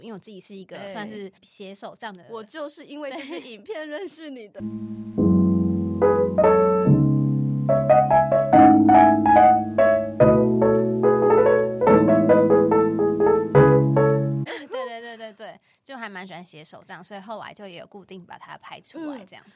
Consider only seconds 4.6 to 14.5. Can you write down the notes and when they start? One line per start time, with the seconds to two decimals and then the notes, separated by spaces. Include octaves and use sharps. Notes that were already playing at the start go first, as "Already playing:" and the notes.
Already playing: A2 G#3
5.18 F#2 E3 G#3 B3 E4
6.02 G#4 B4
6.38 D#5
6.44 A4 C#5
6.85 C#3 G#3 B3 D#4
7.69 C#5 E5
7.90 D#5 F#5
8.10 E5 G#5
8.32 C#5 E5
8.52 G#2 D#3 A3 C#4 E4 D#5 F#5
8.89 F#5
8.94 E5 G#5
9.26 G#5
9.36 D#5 F#5
9.78 C#5 E5
10.20 B2 A3 E4 B4 D#5
10.61 A4 C#5
11.03 G#4 B4
11.22 G#4
11.30 A4
11.37 B4
11.46 A4 C#5
11.81 B4
11.87 A2 E3 G#3 B3 D#4 A4 C#5
12.08 C#5 E5
12.29 B4 D#5
12.50 G#4 B4
12.71 A4
12.99 G#4
13.20 G#4
13.26 A4
13.54 C#3 G#3 C#4 E4 G#4 B4
13.96 A4 C#5